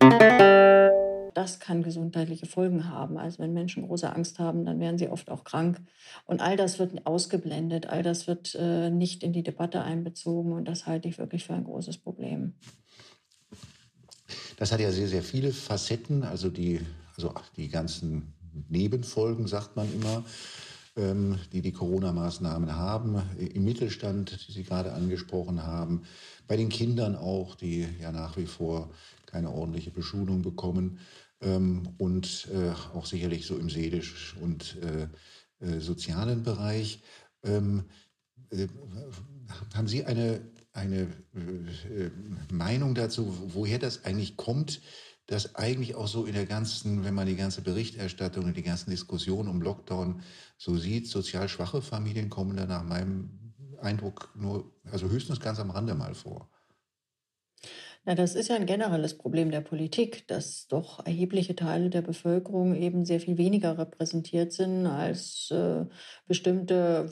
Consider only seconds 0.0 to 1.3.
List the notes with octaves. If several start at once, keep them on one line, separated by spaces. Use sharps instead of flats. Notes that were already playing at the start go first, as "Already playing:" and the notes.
C3
A#3
A3
B3
G3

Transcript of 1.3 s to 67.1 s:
das kann gesundheitliche Folgen haben. Also wenn Menschen große Angst haben, dann werden sie oft auch krank. Und all das wird ausgeblendet, all das wird äh, nicht in die Debatte einbezogen. Und das halte ich wirklich für ein großes Problem. Das hat ja sehr, sehr viele Facetten, also die, also die ganzen Nebenfolgen, sagt man immer, ähm, die die Corona-Maßnahmen haben, im Mittelstand, die Sie gerade angesprochen haben, bei den Kindern auch, die ja nach wie vor keine ordentliche Beschulung bekommen ähm, und äh, auch sicherlich so im seelisch und äh, äh, sozialen Bereich. Ähm, äh, haben Sie eine, eine äh, Meinung dazu, woher das eigentlich kommt, dass eigentlich auch so in der ganzen, wenn man die ganze Berichterstattung und die ganzen Diskussionen um Lockdown so sieht, sozial schwache Familien kommen da nach meinem Eindruck nur, also höchstens ganz am Rande mal vor. Na, das ist ja ein generelles Problem der Politik, dass doch erhebliche Teile der Bevölkerung eben sehr viel weniger repräsentiert sind als äh, bestimmte